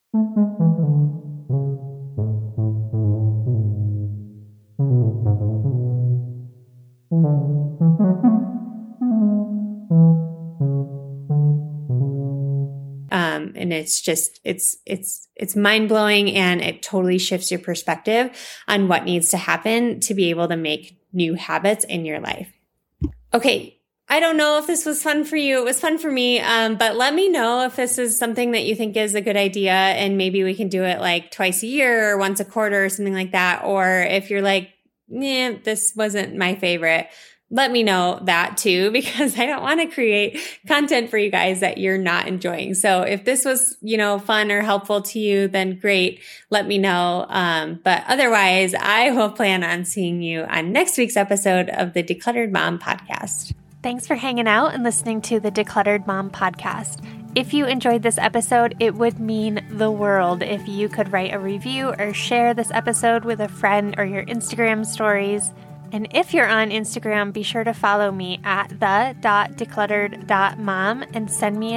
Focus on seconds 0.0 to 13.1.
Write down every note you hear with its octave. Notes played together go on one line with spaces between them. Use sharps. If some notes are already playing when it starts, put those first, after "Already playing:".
A3
G#3
E3
E3
D3
B2
C#3
G#2
A2
A2
A2
G#2
A2
B2
A2
G#2
C#3
B2
A2
G#2
G#2
A2
C#3
B2
E3
D3
C#3
D3
E3
G#3
F#3
B3
A3
B3
A3
G#3
E3
C#3
D3
B2
C#3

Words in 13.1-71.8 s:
Um, and it's just, it's, it's, it's mind blowing and it totally shifts your perspective on what needs to happen to be able to make new habits in your life. Okay. I don't know if this was fun for you. It was fun for me. Um, but let me know if this is something that you think is a good idea and maybe we can do it like twice a year or once a quarter or something like that. Or if you're like, yeah, this wasn't my favorite let me know that too, because I don't want to create content for you guys that you're not enjoying. So if this was, you know, fun or helpful to you, then great. Let me know. Um, but otherwise, I will plan on seeing you on next week's episode of the Decluttered Mom podcast. Thanks for hanging out and listening to the Decluttered Mom podcast. If you enjoyed this episode, it would mean the world if you could write a review or share this episode with a friend or your Instagram stories. And if you're on Instagram, be sure to follow me at the.decluttered.mom and send me